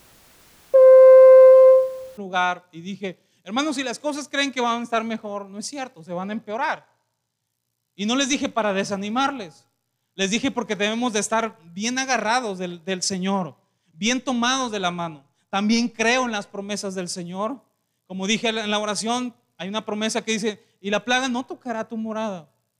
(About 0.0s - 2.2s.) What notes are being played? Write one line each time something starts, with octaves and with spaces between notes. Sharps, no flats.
C5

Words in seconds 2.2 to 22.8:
lugar y dije, hermanos, si las cosas creen que van a estar mejor, no es cierto, se van a empeorar. Y no les dije para desanimarles, les dije porque debemos de estar bien agarrados del, Señor, bien tomados de la mano. También creo en las promesas del Señor. Como dije en la oración, hay una promesa que dice, y la plaga no tocará tu morada.